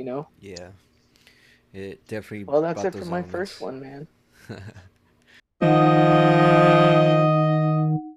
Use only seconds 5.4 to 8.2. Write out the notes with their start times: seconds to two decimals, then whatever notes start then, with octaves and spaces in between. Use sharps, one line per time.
5.62 D#3 F3 D#4 D#5 F#5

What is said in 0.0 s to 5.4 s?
know. Yeah. It definitely. Well, that's it for my elements. first one, man.